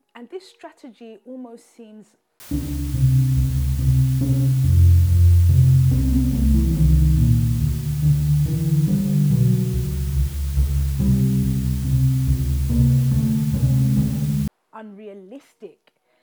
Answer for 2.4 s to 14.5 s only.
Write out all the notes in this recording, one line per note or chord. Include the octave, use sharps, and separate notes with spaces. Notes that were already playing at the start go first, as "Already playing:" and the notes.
C#2 D4
C3
C#2
C3
C3 C#4
F2
F2
C3
C2 C4
B3
C2 A3
E3
C2 D#3
A#2
D2
D3
D3 E3
D3 G3
B2 F#3
C#2
C#2
C#2
C3 G3
C#2
C3
C#2
C3 A#3
D2 A3
C3 G#3
D2 G#3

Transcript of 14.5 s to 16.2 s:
unrealistic